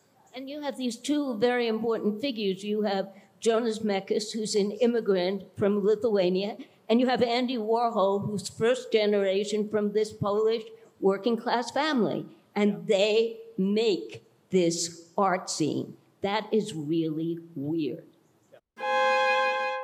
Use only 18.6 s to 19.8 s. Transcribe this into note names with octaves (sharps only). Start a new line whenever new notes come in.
C5 G#5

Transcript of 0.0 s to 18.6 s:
And you have these two very important figures. You have Jonas Mekas, who's an immigrant from Lithuania, and you have Andy Warhol, who's first generation from this Polish working class family. And they make this art scene. That is really weird.